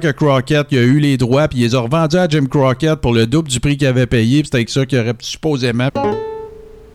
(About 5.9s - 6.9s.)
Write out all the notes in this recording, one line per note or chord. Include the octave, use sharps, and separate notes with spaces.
C#4
G#3
A4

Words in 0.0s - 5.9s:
que Crockett, il a eu les droits, puis il les a revendus à Jim Crockett pour le double du prix qu'il avait payé, puis c'est avec ça qu'il aurait supposément